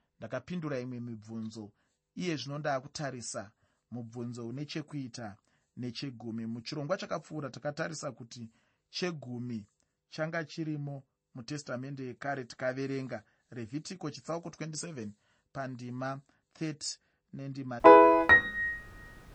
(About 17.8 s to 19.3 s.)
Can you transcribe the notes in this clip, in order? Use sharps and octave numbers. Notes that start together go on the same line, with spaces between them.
E4 G#4 B4
A#6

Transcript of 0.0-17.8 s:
Ndakapindura imwe mibvunzo iye zvino ndaakutarisa mubvunzo une chekuita nechegumi. Muchirongwa chakapfuura takatarisa kuti chegumi changa chirimo mutestamende yekare tikaverenga. Revhitiko chitsauko 27 pandima 30 nendima